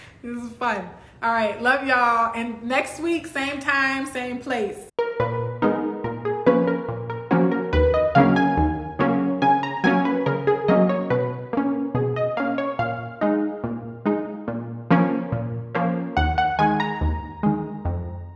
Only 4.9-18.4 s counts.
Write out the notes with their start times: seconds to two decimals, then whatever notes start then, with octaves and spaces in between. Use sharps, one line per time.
4.99 A#4
5.20 A#2 B4
5.62 G#3 B3 D#4 A#4
6.04 A#2 A#4
6.25 G#4
6.46 F3 A#3 C#4 B4
6.67 A#4
6.88 A#2
7.10 A#4
7.31 F3 A#3 C#4 F#4
7.52 A#4
7.73 D#2 B4
7.94 D#5
8.15 C#3 F#3 A#3 C#4 F5
8.36 G#5
8.57 D#2
8.99 C#3 F#3 A#3 C#4
9.42 C#3 G#5
9.63 A#5
9.84 F#3 A#3 C#4 G#5
10.05 B4
10.26 C#3 A#4
10.47 G#4
10.68 F#3 A#3 C#4 D#5
10.89 C#5
11.10 B2 B4
11.53 A#3 C#4
11.95 B2 G#4
12.16 D#5
12.37 A#3 C#4 F5
12.58 C#5
12.79 A#2 F5
13.21 G#3 D#4
13.64 A#2
14.06 G#3 D#4
14.48 A#2
14.91 F3 A#3 C#4
15.32 A#2
15.75 F3 A#3 C#4
16.17 D#2 F#5
16.38 F#5
16.59 D#3 G#3 G#5
16.80 A#5
17.01 D#2
17.43 D#3 G#3
17.85 F2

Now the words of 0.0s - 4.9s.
This is fun. All right, love y'all. And next week, same time, same place.